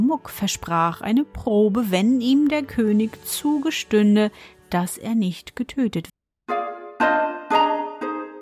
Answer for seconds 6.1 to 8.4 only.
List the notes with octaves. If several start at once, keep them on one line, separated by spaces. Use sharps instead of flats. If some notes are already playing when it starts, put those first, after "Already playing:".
F4 G#4 D5 F5
D4 F4 C5 D#5
D4 G#4 D#5 A#5
D#4 G#4 C5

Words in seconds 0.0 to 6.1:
Muck versprach eine Probe, wenn ihm der König zugestünde, dass er nicht getötet